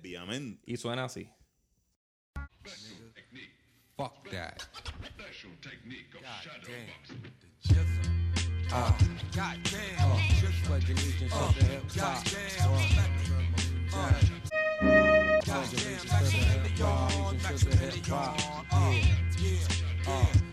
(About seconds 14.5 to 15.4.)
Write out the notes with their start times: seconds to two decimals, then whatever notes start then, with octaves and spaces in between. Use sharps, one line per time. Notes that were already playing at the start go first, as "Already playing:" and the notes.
Already playing: D#5
14.81 D2 C3 G3 D4 D#5